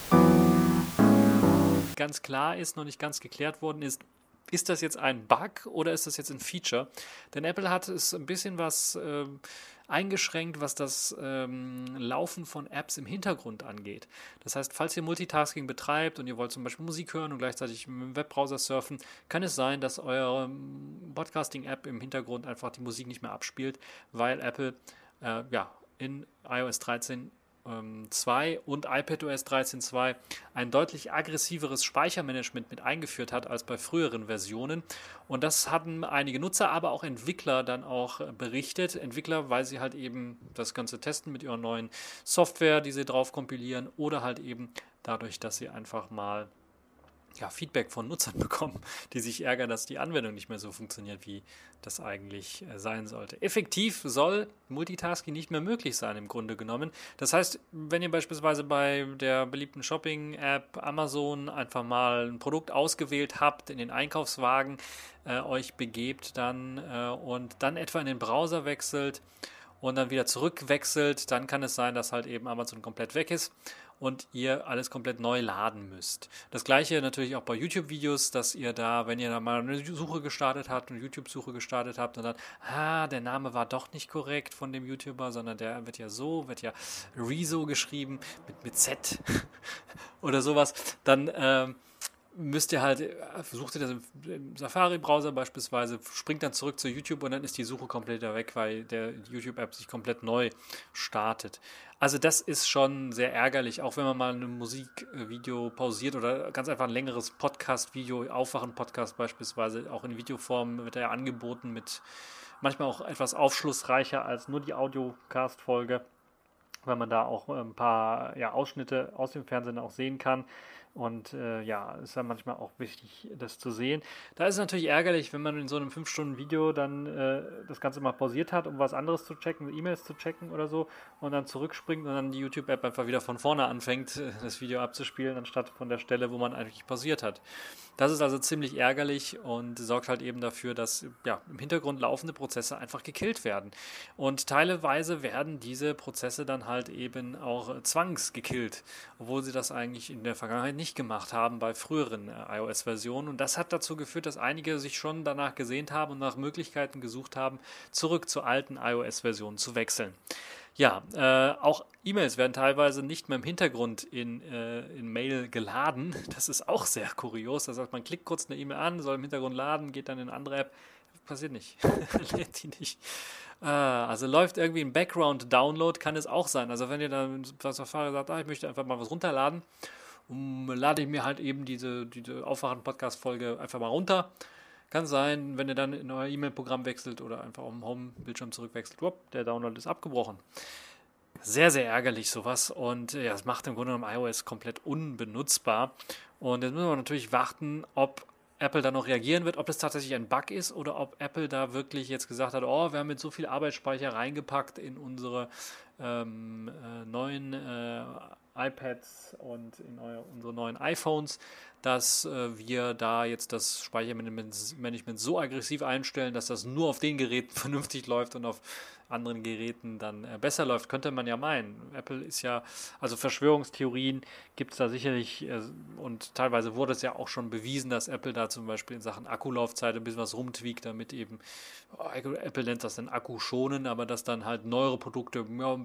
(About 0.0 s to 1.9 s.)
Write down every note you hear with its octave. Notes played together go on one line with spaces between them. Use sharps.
F2 E3 F#3 B3 D6
A2 G3 G#3 B3 C#4
G2 E3 C#4 D4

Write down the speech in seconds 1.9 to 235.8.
ganz klar ist, noch nicht ganz geklärt worden ist, ist das jetzt ein Bug oder ist das jetzt ein Feature? Denn Apple hat es ein bisschen was äh, eingeschränkt, was das ähm, Laufen von Apps im Hintergrund angeht. Das heißt, falls ihr Multitasking betreibt und ihr wollt zum Beispiel Musik hören und gleichzeitig im Webbrowser surfen, kann es sein, dass eure ähm, Podcasting-App im Hintergrund einfach die Musik nicht mehr abspielt, weil Apple äh, ja, in iOS 13 2 ähm, und iPadOS 13.2 ein deutlich aggressiveres Speichermanagement mit eingeführt hat als bei früheren Versionen. Und das hatten einige Nutzer, aber auch Entwickler dann auch berichtet. Entwickler, weil sie halt eben das Ganze testen mit ihrer neuen Software, die sie drauf kompilieren oder halt eben dadurch, dass sie einfach mal ja, Feedback von Nutzern bekommen, die sich ärgern, dass die Anwendung nicht mehr so funktioniert, wie das eigentlich äh, sein sollte. Effektiv soll Multitasking nicht mehr möglich sein, im Grunde genommen. Das heißt, wenn ihr beispielsweise bei der beliebten Shopping-App Amazon einfach mal ein Produkt ausgewählt habt, in den Einkaufswagen äh, euch begebt dann äh, und dann etwa in den Browser wechselt und dann wieder zurückwechselt, dann kann es sein, dass halt eben Amazon komplett weg ist und ihr alles komplett neu laden müsst. Das gleiche natürlich auch bei YouTube-Videos, dass ihr da, wenn ihr da mal eine Suche gestartet habt, eine YouTube-Suche gestartet habt und dann, ah, der Name war doch nicht korrekt von dem YouTuber, sondern der wird ja so, wird ja Rezo geschrieben mit, mit Z oder sowas, dann ähm, müsst ihr halt, versucht ihr das im Safari-Browser beispielsweise, springt dann zurück zu YouTube und dann ist die Suche komplett weg, weil der YouTube-App sich komplett neu startet. Also das ist schon sehr ärgerlich, auch wenn man mal ein Musikvideo pausiert oder ganz einfach ein längeres Podcast-Video, Aufwachen-Podcast beispielsweise, auch in Videoform wird er ja angeboten mit manchmal auch etwas aufschlussreicher als nur die Audiocast-Folge. weil man da auch ein paar ja, Ausschnitte aus dem Fernsehen auch sehen kann. Und äh, ja, ist ja manchmal auch wichtig, das zu sehen. Da ist es natürlich ärgerlich, wenn man in so einem 5-Stunden-Video dann äh, das Ganze mal pausiert hat, um was anderes zu checken, E-Mails zu checken oder so, und dann zurückspringt und dann die YouTube-App einfach wieder von vorne anfängt, äh, das Video abzuspielen, anstatt von der Stelle, wo man eigentlich pausiert hat. Das ist also ziemlich ärgerlich und sorgt halt eben dafür, dass ja, im Hintergrund laufende Prozesse einfach gekillt werden. Und teilweise werden diese Prozesse dann halt eben auch zwangsgekillt, obwohl sie das eigentlich in der Vergangenheit nicht gemacht haben bei früheren äh, iOS-Versionen. Und das hat dazu geführt, dass einige sich schon danach gesehnt haben und nach Möglichkeiten gesucht haben, zurück zur alten iOS-Version zu wechseln. Ja, äh, auch E-Mails werden teilweise nicht mehr im Hintergrund in, äh, in Mail geladen. Das ist auch sehr kurios. Das heißt, man klickt kurz eine E-Mail an, soll im Hintergrund laden, geht dann in eine andere App. Passiert nicht. Lädt die nicht. Äh, also läuft irgendwie ein Background-Download, kann es auch sein. Also wenn ihr dann was Fahrer sagt, ah, ich möchte einfach mal was runterladen, lade ich mir halt eben diese, diese Aufwachen-Podcast-Folge einfach mal runter kann sein, wenn ihr dann in euer E-Mail-Programm wechselt oder einfach auf dem Home-Bildschirm zurückwechselt, whoop, der Download ist abgebrochen. Sehr, sehr ärgerlich sowas und ja, es macht im Grunde genommen iOS komplett unbenutzbar. Und jetzt müssen wir natürlich warten, ob Apple da noch reagieren wird, ob das tatsächlich ein Bug ist oder ob Apple da wirklich jetzt gesagt hat, oh, wir haben jetzt so viel Arbeitsspeicher reingepackt in unsere ähm, äh, neuen äh, iPads und in eure, unsere neuen iPhones, dass äh, wir da jetzt das Speichermanagement so aggressiv einstellen, dass das nur auf den Geräten vernünftig läuft und auf anderen Geräten dann äh, besser läuft, könnte man ja meinen. Apple ist ja, also Verschwörungstheorien gibt es da sicherlich äh, und teilweise wurde es ja auch schon bewiesen, dass Apple da zum Beispiel in Sachen Akkulaufzeit ein bisschen was rumtweakt, damit eben, oh, Apple nennt das dann Akku schonen, aber dass dann halt neuere Produkte ja, ein